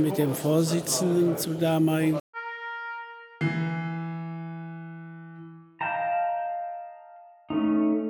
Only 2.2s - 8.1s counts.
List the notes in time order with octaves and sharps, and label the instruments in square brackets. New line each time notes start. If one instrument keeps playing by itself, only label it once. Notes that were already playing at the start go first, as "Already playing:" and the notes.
[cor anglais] A#4
[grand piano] E3 C7
[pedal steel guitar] D#5 F5 G5 A5 A#5
A3 C#4 D#4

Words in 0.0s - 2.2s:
mit dem Vorsitzenden zur damaligen